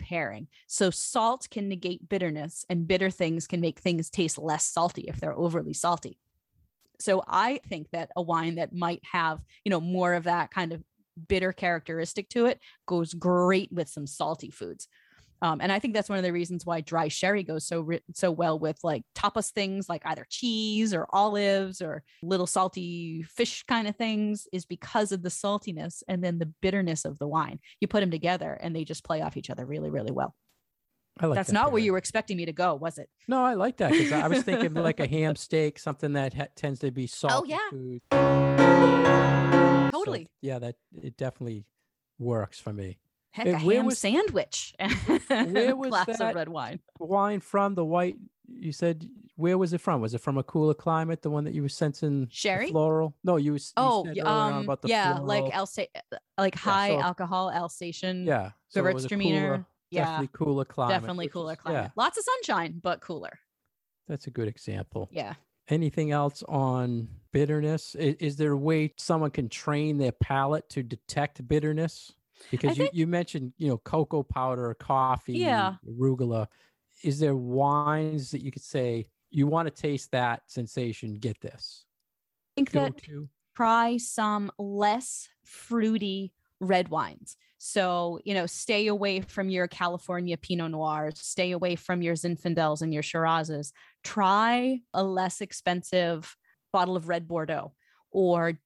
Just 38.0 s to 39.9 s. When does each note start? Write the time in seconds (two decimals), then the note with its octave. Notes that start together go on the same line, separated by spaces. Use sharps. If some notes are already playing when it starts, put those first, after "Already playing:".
38.11 C#2 C#4
38.58 C#3 F3 A#4
38.82 B4
39.05 C#2 C#5
39.52 C#3 F3